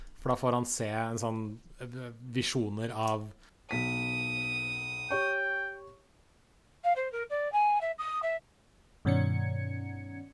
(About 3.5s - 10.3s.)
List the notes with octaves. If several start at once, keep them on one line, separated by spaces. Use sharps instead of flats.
B1 D#6 B6
G4 C#5 G5 C#6
F5
C5
A#4
D5
G#5
E5
D#6
E5
G2 B2 D#3 C#4 G#6 C#7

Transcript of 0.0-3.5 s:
For da får han se en sånn eh, visjoner av